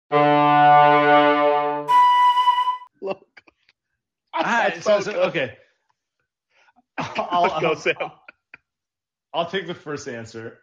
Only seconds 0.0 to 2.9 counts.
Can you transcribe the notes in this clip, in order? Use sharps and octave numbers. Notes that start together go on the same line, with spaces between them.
D3
B5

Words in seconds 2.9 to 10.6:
Look. Ah, so, so, okay. I'll, I'll, go, Sam. I'll, I'll, take the first answer.